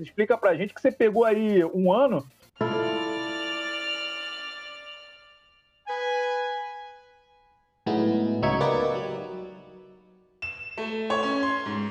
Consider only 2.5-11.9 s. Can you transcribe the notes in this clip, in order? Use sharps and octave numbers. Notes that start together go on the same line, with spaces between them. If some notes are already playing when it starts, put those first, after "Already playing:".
E4 F4 A4 D5 F6
B4 G#5
A2 F#3 G#3 B3 D#4 E4
C#2 F#3 D#4 E5 C#6 G#6
A#3 B3 D#4 G4 B4 D5
F#3
E7
A3
C#5
C#4
C6
G#2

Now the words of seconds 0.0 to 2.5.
Explica pra gente que você pegou aí um ano